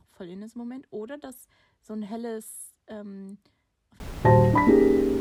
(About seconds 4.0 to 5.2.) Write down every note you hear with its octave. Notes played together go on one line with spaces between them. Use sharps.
D#1 F#4 G4 C5 A5 A#6
D4 B5 B6
A#3 C#4 D#4 G4 G#4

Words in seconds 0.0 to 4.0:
voll in ist im Moment, oder das so ein helles ähm, auf